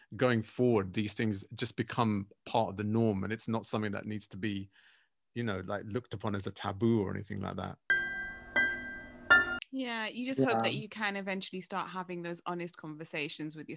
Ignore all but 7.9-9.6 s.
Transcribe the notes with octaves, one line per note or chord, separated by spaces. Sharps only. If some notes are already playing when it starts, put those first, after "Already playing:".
Already playing: G6 B6
G6 B6
F6 A6